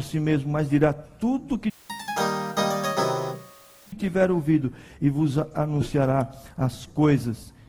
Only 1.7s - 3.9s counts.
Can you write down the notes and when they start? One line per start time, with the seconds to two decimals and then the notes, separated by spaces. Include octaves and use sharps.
1.90 A#5
2.00 A5
2.08 G#5
2.17 D#3 G3 A#3 D#4 F5 G5
2.57 D#3 G3 A#3 D#4 D#5
2.70 D5
2.84 C#5 D#5
2.97 C3 D#3 F#3 B3 E4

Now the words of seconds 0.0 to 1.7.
si mesmo, mas dirá tudo o que